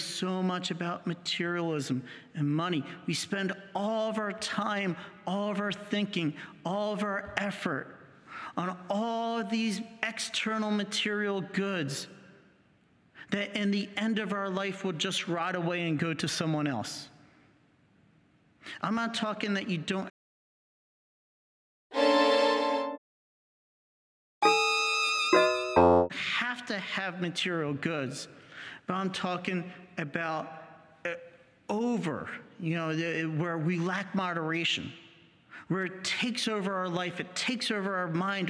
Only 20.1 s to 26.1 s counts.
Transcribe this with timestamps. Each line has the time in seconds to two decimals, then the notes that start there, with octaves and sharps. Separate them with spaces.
21.95 A#3 C#4 D4 A4 A5 C6
24.43 A4 G#5 D#6 E6
25.33 F#4 B4 D#5
25.76 F2 A#5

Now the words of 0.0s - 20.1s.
so much about materialism and money. We spend all of our time, all of our thinking, all of our effort on all these external material goods that in the end of our life will just rot away and go to someone else. I'm not talking that you don't